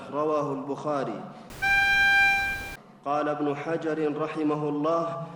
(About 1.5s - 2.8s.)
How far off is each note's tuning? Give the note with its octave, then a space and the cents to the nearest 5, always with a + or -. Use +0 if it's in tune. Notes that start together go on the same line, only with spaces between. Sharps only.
G5 +20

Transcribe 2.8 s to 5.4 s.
قال ابن حجر رحمه الله